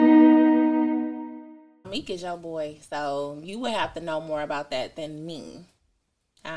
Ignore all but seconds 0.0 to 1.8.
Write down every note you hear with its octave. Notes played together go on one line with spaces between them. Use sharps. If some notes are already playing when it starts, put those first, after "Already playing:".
Already playing: B3 D#4